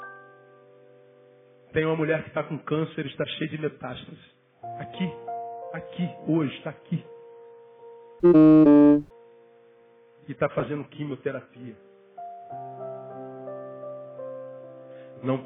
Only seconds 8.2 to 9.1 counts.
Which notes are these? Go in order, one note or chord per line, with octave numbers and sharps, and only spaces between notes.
F3
D#3
D3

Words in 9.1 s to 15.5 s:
E está fazendo quimioterapia. não